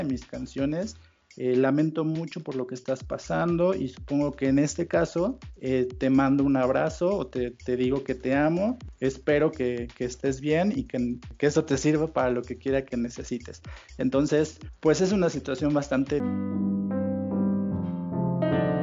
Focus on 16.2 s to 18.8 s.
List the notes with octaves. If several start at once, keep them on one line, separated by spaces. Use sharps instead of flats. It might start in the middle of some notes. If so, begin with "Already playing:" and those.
Already playing: G2 B3
D#3 G3 B3
G2 C4
D#3 G3 B3
F2
C3 F3 G#3
D#4
F2 D3 D4